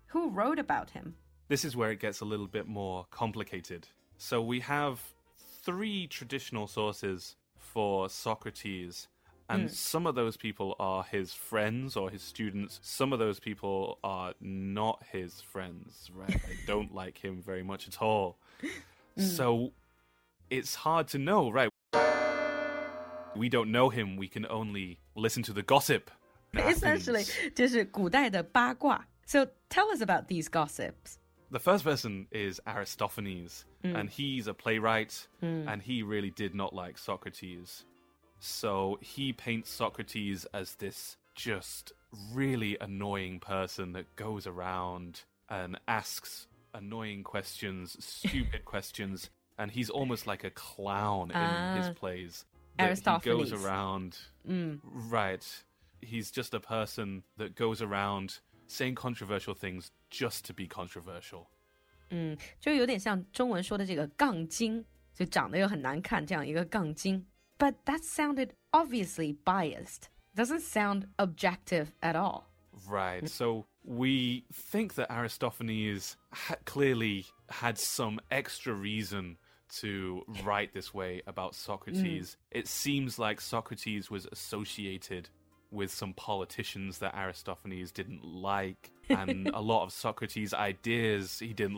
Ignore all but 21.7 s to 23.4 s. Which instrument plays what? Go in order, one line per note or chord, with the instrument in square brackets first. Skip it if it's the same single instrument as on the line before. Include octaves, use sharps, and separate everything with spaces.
[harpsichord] F2 B2 [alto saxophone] D4 [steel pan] A#4 D5 F#5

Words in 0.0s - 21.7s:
Who wrote about him? This is where it gets a little bit more complicated. So we have three traditional sources for Socrates, and mm. some of those people are his friends or his students. Some of those people are not his friends, right? they don't like him very much at all. Mm. So it's hard to know, right?